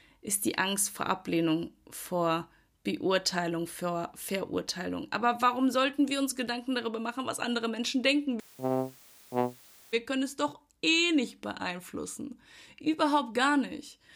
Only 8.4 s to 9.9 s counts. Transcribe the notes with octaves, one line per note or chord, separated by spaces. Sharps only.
C3
B2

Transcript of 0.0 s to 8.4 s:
ist die Angst vor Ablehnung, vor Beurteilung, vor Verurteilung. Aber warum sollten wir uns Gedanken darüber machen, was andere Menschen denken?